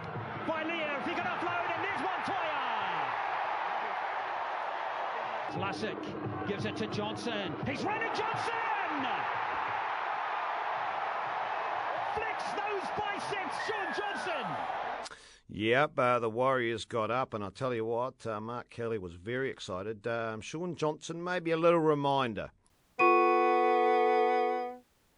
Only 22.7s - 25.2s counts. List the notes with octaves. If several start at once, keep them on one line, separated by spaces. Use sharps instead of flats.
B3 F4 A4 C#6 D#7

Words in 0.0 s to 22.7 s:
By Vailea, if he can offload, and there's Montoya. Lussick gives it to Johnson. He's running Johnson! Flex those biceps, Shaun Johnson! Yep, uh, the Warriors got up, and I tell you what, uh, Mark Kelly was very excited. Um, Shaun Johnson, maybe a little reminder